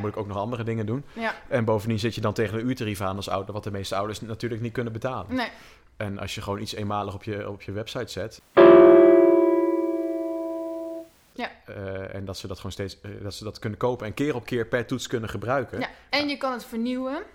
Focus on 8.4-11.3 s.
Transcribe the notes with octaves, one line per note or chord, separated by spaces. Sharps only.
E4 F4 G4 C#5